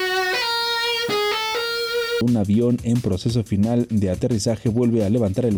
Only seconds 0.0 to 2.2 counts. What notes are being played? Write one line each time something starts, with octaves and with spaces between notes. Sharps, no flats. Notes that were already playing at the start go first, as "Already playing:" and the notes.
Already playing: F#4
B4
A#4
G#4
A4
A#4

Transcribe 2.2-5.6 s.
un avión en proceso final de aterrizaje vuelve a levantar el